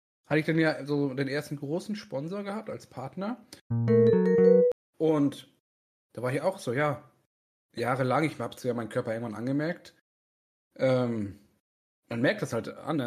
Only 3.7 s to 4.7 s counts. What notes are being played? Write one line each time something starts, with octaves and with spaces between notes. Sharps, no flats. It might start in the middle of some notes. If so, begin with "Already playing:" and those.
Already playing: A#2
A3 A#4
A4
F#3
A#4
F#3
B4